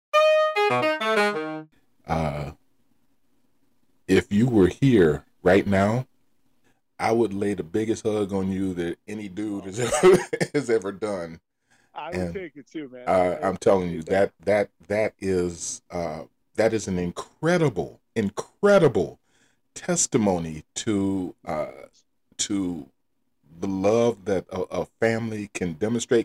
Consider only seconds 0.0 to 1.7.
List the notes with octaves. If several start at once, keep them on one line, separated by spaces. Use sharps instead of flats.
D#5
G#4
B2
D#4
A3
G#3
D#3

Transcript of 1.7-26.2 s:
uh, if you were here right now, I would lay the biggest hug on you that any dude has ever, has ever done. I would and, take it too, man. Uh, I'm telling you that that that is uh, that is an incredible, incredible testimony to uh, to the love that a, a family can demonstrate.